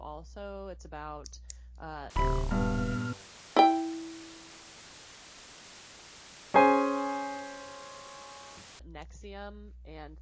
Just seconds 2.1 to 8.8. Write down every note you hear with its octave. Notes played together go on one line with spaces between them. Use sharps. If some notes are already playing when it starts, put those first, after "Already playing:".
D1 C3 B5
G2 A#2 B3 F6
E4 G5
C#4 G#4 C5 G#5